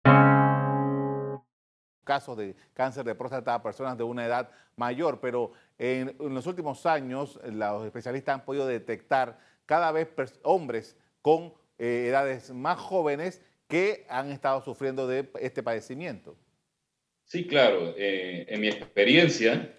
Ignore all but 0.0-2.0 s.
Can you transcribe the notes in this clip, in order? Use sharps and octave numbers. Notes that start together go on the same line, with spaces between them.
C#3 G#3 C4 C#4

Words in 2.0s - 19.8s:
casos de cáncer de próstata a personas de una edad mayor, pero en, los últimos años los especialistas han podido detectar cada vez hombres con eh, edades más jóvenes que han estado sufriendo de este padecimiento. Sí, claro. Eh, en mi experiencia,